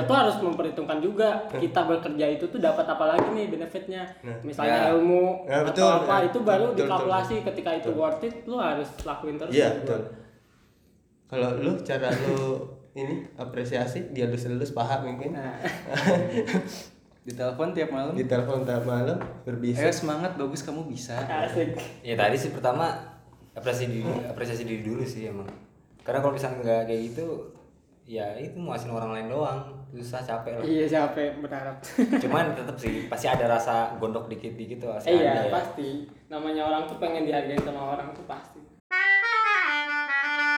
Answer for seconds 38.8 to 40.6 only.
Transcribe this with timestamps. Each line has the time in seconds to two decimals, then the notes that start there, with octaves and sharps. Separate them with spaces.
38.92 F#4
39.01 G4
39.23 A#4
39.33 A4
39.44 G#4
39.55 F#4
39.66 D4
39.87 D4
40.08 C#4
40.23 D4
40.38 D4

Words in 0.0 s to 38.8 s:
tuh harus memperhitungkan juga kita bekerja itu tuh dapat apa lagi nih benefitnya. Nah. Misalnya Ya. ilmu Ya, atau betul, apa ya. itu baru Betul, betul, dikalkulasi ketika itu worth it, lu harus lakuin terus. Iya, menurut betul. Kalau lu cara lu ini apresiasi dia lulus-lulus paham mungkin. Nah, ditelepon tiap malam Di telepon tiap malam ayo berbisa. semangat bagus kamu bisa asik. Ya tadi sih pertama apresiasi diri, apresiasi diri dulu sih emang. Karena kalau misalnya nggak kayak gitu, ya itu muasin orang lain doang, susah capek lah. Iya capek berharap. Cuman tetap sih pasti ada rasa gondok dikit-dikit tuh pasti Eh, iya ya. pasti. Namanya orang tuh pengen dihargain sama orang tuh pasti.